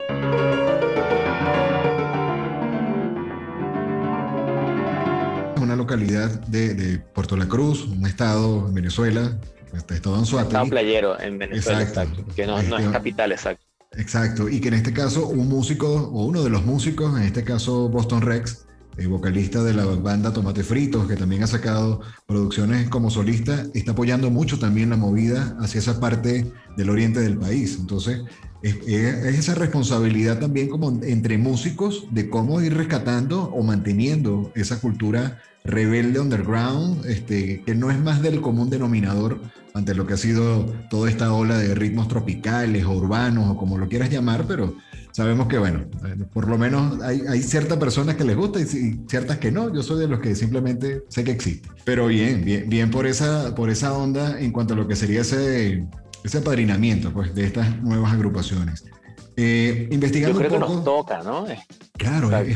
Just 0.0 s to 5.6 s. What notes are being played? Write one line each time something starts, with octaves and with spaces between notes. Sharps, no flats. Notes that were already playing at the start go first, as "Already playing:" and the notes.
Already playing: C#5
C#2
C#3
A#4
C#3 C#5
C#3 C#5
E3 D5
E3 A#4
E2 A4
E2 A#4
F2
D3 D5
F2 C#5
D3
D3 A#4
D3 A4
D3 G4
D2 F4
E3
D4
E3 A#3
E3 A3
E3 G3
E3 F3
F2
F2
E3
F3
D3 G3
G2 A3
D3 G3
D3 A3
A#3
C#3 A3
C#4
C#3 E4
C#3 F4
G4
D2
F4
G2 D4
E4
D3 G4
E4
D3 F4
G2 E4
E3 D4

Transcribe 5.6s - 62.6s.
es una localidad de, Puerto La Cruz, un estado en Venezuela, este estado en Suárez. Estado playero en Venezuela, exacto, que no, es este, capital, exacto. Exacto, y que en este caso un músico, o uno de los músicos, en este caso Boston Rex, el vocalista de la banda Tomate Fritos, que también ha sacado producciones como solista, está apoyando mucho también la movida hacia esa parte del oriente del país. Entonces, es, esa responsabilidad también como entre músicos de cómo ir rescatando o manteniendo esa cultura rebelde underground, este, que no es más del común denominador ante lo que ha sido toda esta ola de ritmos tropicales urbanos o como lo quieras llamar, pero sabemos que, bueno, por lo menos hay, hay ciertas personas que les gusta y, ciertas que no. Yo soy de los que simplemente sé que existe. Pero bien, bien, bien por esa, por esa onda en cuanto a lo que sería ese ese apadrinamiento pues, de estas nuevas agrupaciones. Eh, investigando Yo creo un poco, que nos toca, ¿no? Claro,